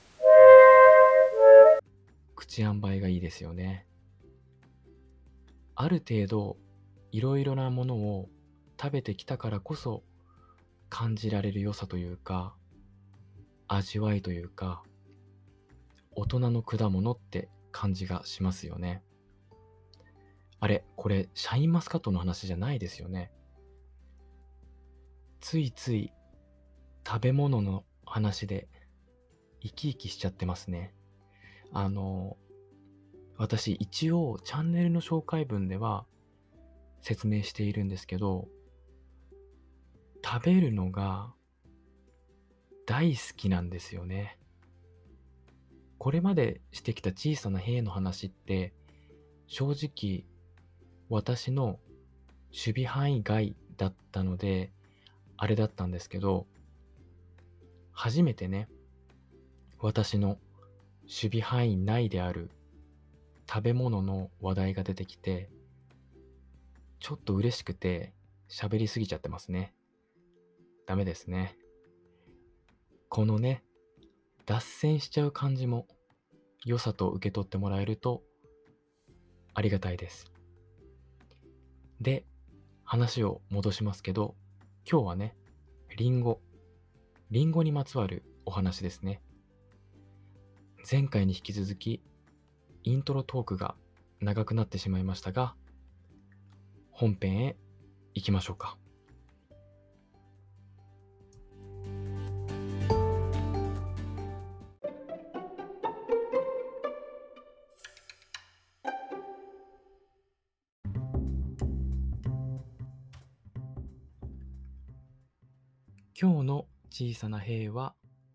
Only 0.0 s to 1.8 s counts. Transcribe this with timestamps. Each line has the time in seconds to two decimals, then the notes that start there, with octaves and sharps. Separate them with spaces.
0.21 C5 D#5
1.32 A4 C#5
1.64 D#5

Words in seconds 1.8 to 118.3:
口塩梅がいいですよね。ある程度いろいろなものを食べてきたからこそ感じられる良さというか味わいというか大人の果物って感じがしますよね。あれこれシャインマスカットの話じゃないですよね。ついつい食べ物の話で生き生きしちゃってますね。あの私一応チャンネルの紹介文では説明しているんですけど食べるのが大好きなんですよね。これまでしてきた小さな兵の話って正直私の守備範囲外だったのであれだったんですけど初めてね私の守備範囲内である食べ物の話題が出てきてちょっと嬉しくて喋りすぎちゃってますね。ダメですね。このね、脱線しちゃう感じも良さと受け取ってもらえるとありがたいです。で、話を戻しますけど、今日はね、リンゴ。リンゴにまつわるお話ですね。前回に引き続き、イントロトークが長くなってしまいましたが、本編へ行きましょうか。小さな兵は、